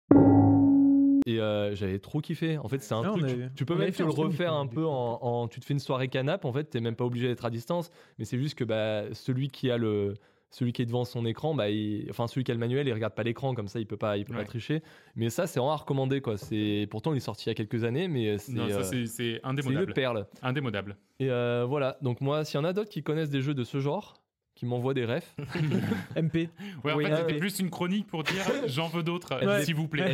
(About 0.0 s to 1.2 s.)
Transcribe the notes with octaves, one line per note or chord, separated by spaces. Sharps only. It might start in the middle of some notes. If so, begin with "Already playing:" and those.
G#1 G#2 C#4